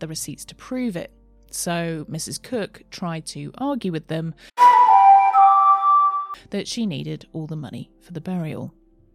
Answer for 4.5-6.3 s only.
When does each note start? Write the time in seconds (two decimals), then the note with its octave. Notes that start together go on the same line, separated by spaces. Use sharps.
4.59 B5
4.73 A5
4.89 G5
5.33 E6
5.38 D6